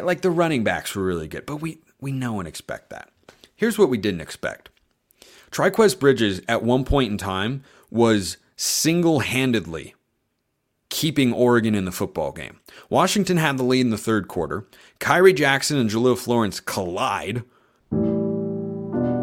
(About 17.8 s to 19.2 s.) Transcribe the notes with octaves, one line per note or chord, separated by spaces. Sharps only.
A2 E3 G3
B2 G3 B3 D4 F4